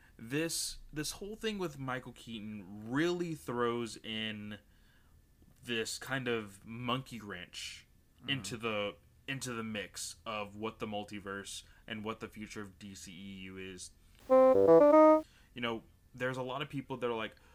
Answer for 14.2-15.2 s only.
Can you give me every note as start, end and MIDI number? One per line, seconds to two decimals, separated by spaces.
14.30 14.54 60
14.54 14.66 43
14.67 14.80 52
14.80 14.89 62
14.92 15.15 63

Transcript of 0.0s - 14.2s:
this this whole thing with Michael Keaton really throws in this kind of monkey wrench mm-hmm. into the into the mix of what the multiverse and what the future of DCEU is.